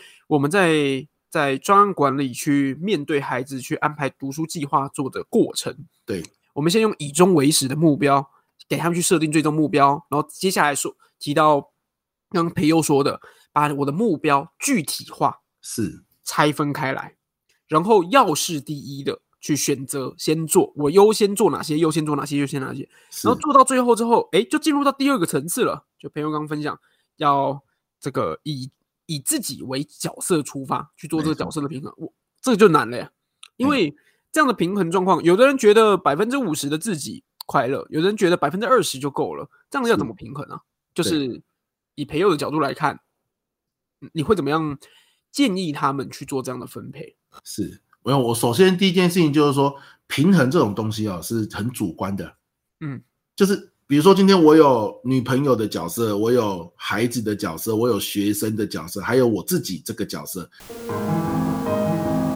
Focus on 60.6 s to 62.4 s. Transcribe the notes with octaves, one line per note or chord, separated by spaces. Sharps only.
A#3
G#2
E3
G#1
A#3
G#2 D#5
E3
G#1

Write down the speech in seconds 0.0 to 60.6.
我们在在专案管理去面对孩子去安排读书计划做的过程。对，我们先用以终为始的目标给他们去设定最终目标，然后接下来说提到刚刚培优说的，把我的目标具体化，是拆分开来，然后要事第一的。去选择先做，我优先做哪些，优先做哪些，优先哪些，然后做到最后之后，哎，就进入到第二个层次了。就朋友刚分享，要这个以以自己为角色出发去做这个角色的平衡，我这个就难了呀。因为这样的平衡状况，有的人觉得百分之五十的自己快乐，有的人觉得百分之二十就够了，这样要怎么平衡呢？就是以朋友的角度来看，你会怎么样建议他们去做这样的分配？是。没有，我首先第一件事情就是说，平衡这种东西啊，是很主观的。嗯，就是比如说今天我有女朋友的角色，我有孩子的角色，我有学生的角色，还有我自己这个角色。